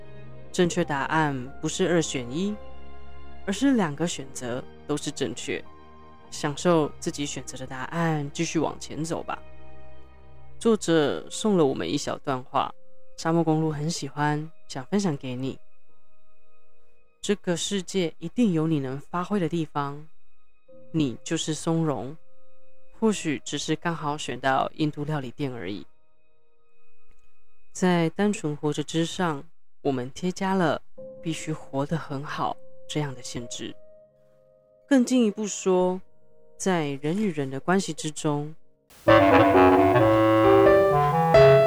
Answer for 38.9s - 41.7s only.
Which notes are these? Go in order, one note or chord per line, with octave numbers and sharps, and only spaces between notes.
A2 D5
G2
F#2 B4
A2
G2
F#2 F#4
F#2
G2
B2
A2
G4
D5
D3
E3
C#3 E5